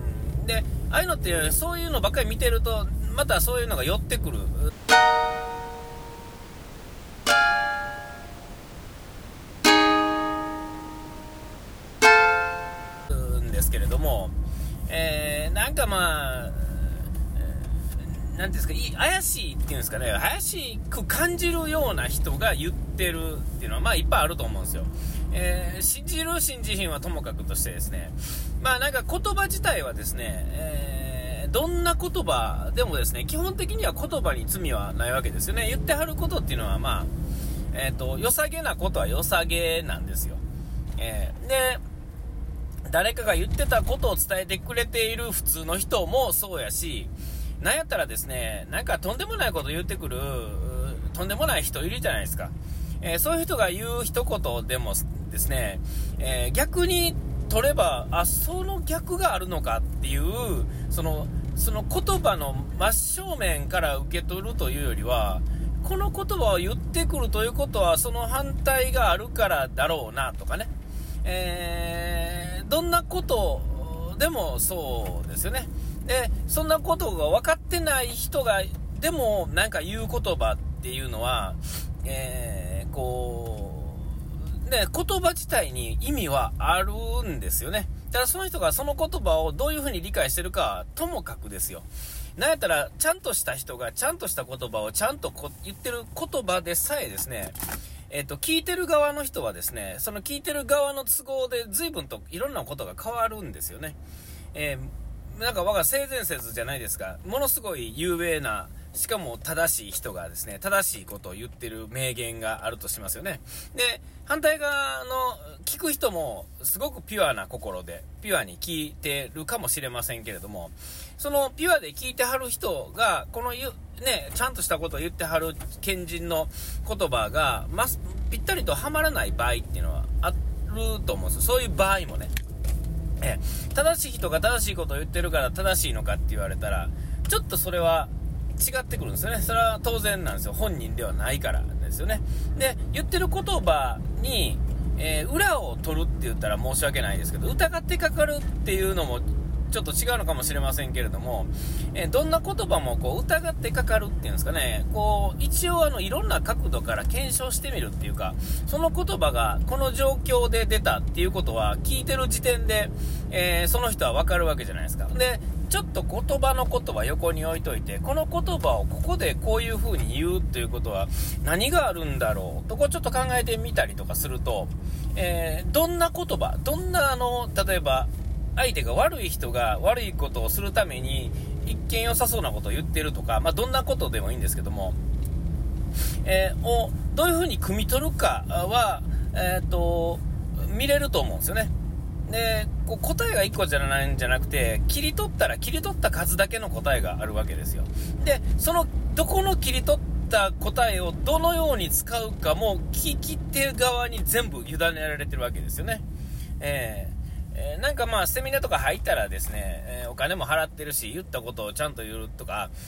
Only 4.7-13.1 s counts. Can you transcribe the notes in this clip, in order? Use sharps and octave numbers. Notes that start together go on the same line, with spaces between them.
A#4 D#5 F#5 A#5
D5 F5 G#5
D#4 G#4 C#5
A4 C5 F5 A5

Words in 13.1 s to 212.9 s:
んですけれども、えー、なんかまあ、なんですか、怪しいっていうんですかね、怪しく感じるような人が言ってるっていうのは、まあいっぱいあると思うんですよ。えー、信じる信じひんはともかくとしてですね、まあなんか言葉自体はですね、えー、どんな言葉でもですね、基本的には言葉に罪はないわけですよね。言ってはることっていうのはまあ、えっ、ー、と、良さげなことは良さげなんですよ。えー、で、誰かが言ってたことを伝えてくれている普通の人もそうやし、なんやったらですね、なんかとんでもないこと言ってくる、とんでもない人いるじゃないですか。えー、そういう人が言う一言でもですね、えー、逆に取れば、あ、その逆があるのかっていう、その、その言葉の真正面から受け取るというよりは、この言葉を言ってくるということは、その反対があるからだろうなとかね。えー、どんなことでもそうですよね。で、そんなことが分かってない人が、でもなんか言う言葉っていうのは、えー、こう、ね、言葉自体に意味はあるんですよね。ただその人がその言葉をどういうふうに理解してるかともかくですよ。なんやったら、ちゃんとした人がちゃんとした言葉をちゃんと言ってる言葉でさえですね、えっ、と、聞いてる側の人はですね、その聞いてる側の都合で随分といろんなことが変わるんですよね。えー、なんか我が性善説じゃないですか。ものすごい有名な、しかも正しい人がですね、正しいことを言ってる名言があるとしますよね。で、反対側の聞く人もすごくピュアな心で、ピュアに聞いてるかもしれませんけれども、そのピュアで聞いてはる人が、このね、ちゃんとしたことを言ってはる賢人の言葉が、ま、ぴったりとはまらない場合っていうのはあると思うんですよ。そういう場合もね。え正しい人が正しいことを言ってるから正しいのかって言われたら、ちょっとそれは違ってくるんですよね。それは当然なんですよ。本人ではないからですよね。で、言ってる言葉に、えー、裏を取るって言ったら申し訳ないですけど、疑ってかかるっていうのもちょっと違うのかもしれませんけれども、え、どんな言葉もこう疑ってかかるっていうんですかね、こう、一応あの、いろんな角度から検証してみるっていうか、その言葉がこの状況で出たっていうことは、聞いてる時点で、えー、その人はわかるわけじゃないですか。で、ちょっと言葉の言葉横に置いといて、この言葉をここでこういう風に言うっていうことは何があるんだろうとこちょっと考えてみたりとかすると、えー、どんな言葉、どんなあの、例えば、相手が悪い人が悪いことをするために、一見良さそうなことを言ってるとか、まあ、どんなことでもいいんですけども、えー、をどういうふうに汲み取るかは、えっ、ー、と、見れると思うんですよね。で、こう答えが1個じゃないんじゃなくて、切り取ったら切り取った数だけの答えがあるわけですよ。で、その、どこの切り取った答えをどのように使うかも、聞き手側に全部委ねられてるわけですよね。えーえー、なんかまあ、セミナーとか入ったらですね、えー、お金も払ってるし、言ったことをちゃんと言うとか、